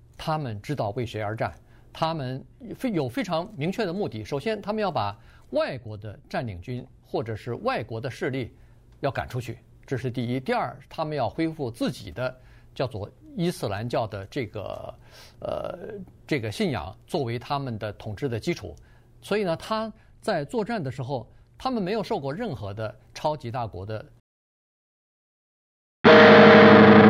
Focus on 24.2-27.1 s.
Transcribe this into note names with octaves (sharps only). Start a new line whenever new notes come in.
G#2 A3 A#4 D#5